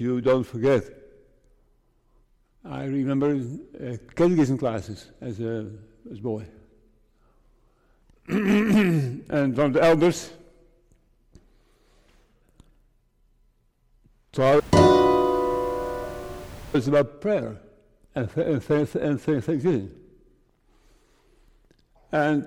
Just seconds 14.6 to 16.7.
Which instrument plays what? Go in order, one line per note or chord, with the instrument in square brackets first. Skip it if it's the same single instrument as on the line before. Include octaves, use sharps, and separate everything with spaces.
[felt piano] D4 F4 F#4 [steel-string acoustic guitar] B4 D#5